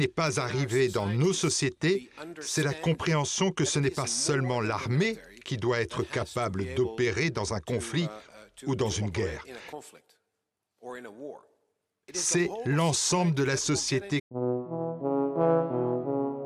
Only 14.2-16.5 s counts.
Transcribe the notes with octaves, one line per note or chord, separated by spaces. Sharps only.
B2
E3
C#3
E3
B2
C#3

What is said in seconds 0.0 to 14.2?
n'est pas arrivé dans nos sociétés, c'est la compréhension que ce n'est pas seulement l'armée qui doit être capable d'opérer dans un conflit ou dans une guerre c'est l'ensemble de la société